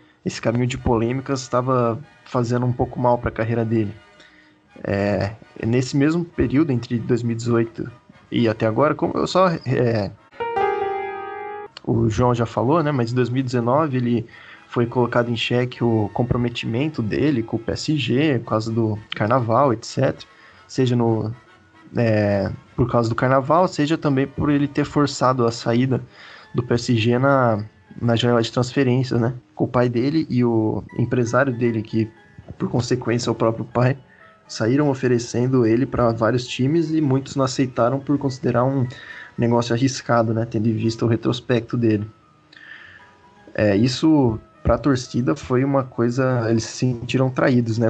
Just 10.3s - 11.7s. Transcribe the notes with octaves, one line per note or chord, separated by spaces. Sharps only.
A#4
G4
G#4
G4